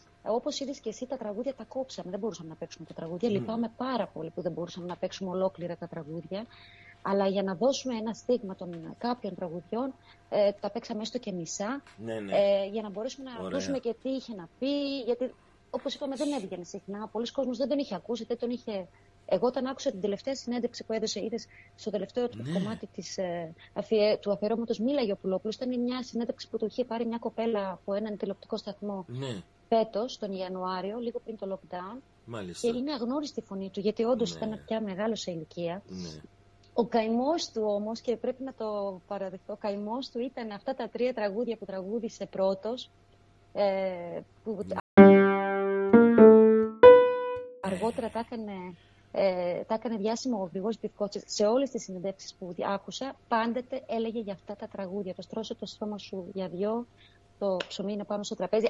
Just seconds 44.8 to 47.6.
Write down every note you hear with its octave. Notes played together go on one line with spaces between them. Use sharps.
G3
A#3
A3
B4